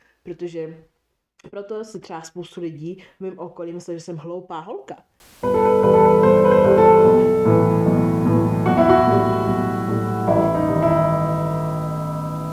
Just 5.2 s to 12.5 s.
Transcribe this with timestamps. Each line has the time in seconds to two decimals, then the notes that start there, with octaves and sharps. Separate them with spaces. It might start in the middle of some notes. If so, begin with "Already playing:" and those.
5.43 G1 B4
5.54 A4
5.65 B4
5.83 G2 E3 G3 B4
5.94 A4
6.05 B4
6.23 G1 C5
6.45 B4
6.51 C5
6.64 G2 E3 G3
6.78 A4
7.04 B1
7.45 A2 E3
7.86 B1
8.26 A2 E3
8.66 B1 F#4
8.77 E4
8.89 F#4
9.07 A2 G3
9.47 B1
9.88 A2 G3
10.28 A1 E4
10.55 D#4
10.68 G2 D#3
10.82 E4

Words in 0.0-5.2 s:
protože proto se třeba spoustu lidí v mém okolí myslí, že jsem hloupá holka.